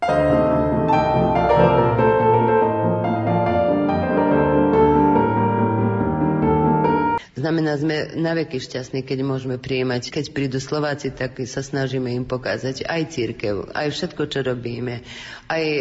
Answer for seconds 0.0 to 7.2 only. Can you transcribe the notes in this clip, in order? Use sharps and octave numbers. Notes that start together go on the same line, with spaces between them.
F5
D2 C5 D#5
C3 D#3 A3
D2
C3 D#3 A3
A5
C2 D#5 G5
C3 F3 A3
C2 D5 F5
A#4 D5
C3 F3 A3 C5
A#4
A#2 A#4
A3 A4 C5
A#2 A4
A#4
A3
A4 C5
A2 C5 D#5
F3 A#3
A2 F5
D#5
F3 A#3 D5 F5
F2 D5 F5
D3 G3 A#3
F2 D#5 G5
C5 D#5
D3 G3 A#3
A#4 D5
D2 A4 C5
D3 G3 A#3
D2 A4
D3 G3 A#3
A2 A#4
G3 A#3
A2
G3 A#3
D#2
D#3 G3 A#3
D#2 A4
D#3 G3 A#3
G2 A#4